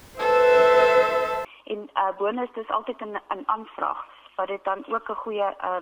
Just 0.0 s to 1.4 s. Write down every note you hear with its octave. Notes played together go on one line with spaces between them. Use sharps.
A4 B4 C5 E5